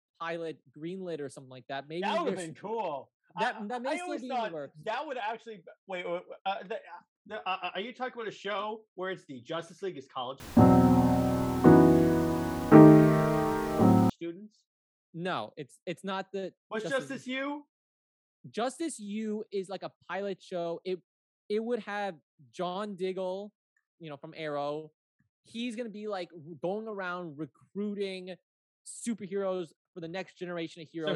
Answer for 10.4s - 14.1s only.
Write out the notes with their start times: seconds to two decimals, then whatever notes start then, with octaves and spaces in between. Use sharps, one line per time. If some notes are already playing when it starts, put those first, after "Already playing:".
10.56 E2 B2 F#3 C4
11.64 F#2 E3 B3 D#4 F#4
12.72 D#3 A3 D#4 G4
13.79 A2 F#3 C4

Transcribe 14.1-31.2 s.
students? No, it's it's not the What's Justice Justice U? Justice U is like a pilot show. It it would have John Diggle, you know, from Arrow. He's gonna be like going around recruiting superheroes for the next generation of heroes.